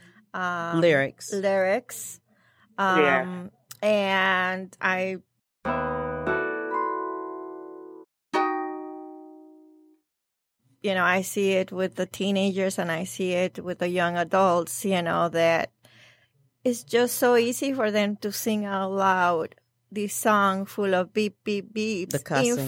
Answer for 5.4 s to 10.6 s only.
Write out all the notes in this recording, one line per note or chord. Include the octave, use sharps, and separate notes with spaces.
D#2 B3 E5
E4 F#4 A4 D5
B5 C6
D#4 F#4 D#5 G5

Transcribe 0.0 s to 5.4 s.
um, Lyrics. lyrics. Um, Yeah. And I,